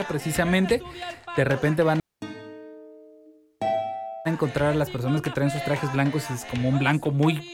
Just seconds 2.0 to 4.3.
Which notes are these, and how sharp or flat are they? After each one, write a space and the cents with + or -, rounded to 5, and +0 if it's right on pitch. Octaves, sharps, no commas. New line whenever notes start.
D#4 -5 A4 +0
E5 +0 G5 -25